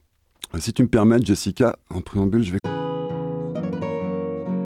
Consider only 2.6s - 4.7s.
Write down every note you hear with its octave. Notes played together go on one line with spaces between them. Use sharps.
E2 C#3 E3 G#4 B4
E2 C#3 E3
F#2 E3 A#3 D#5
C#5
B4
A#4 C#5
F#2 E3 A#3
C#3 F#3 A#3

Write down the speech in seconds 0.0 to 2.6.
Si tu me permets, Jessica, en préambule, je vais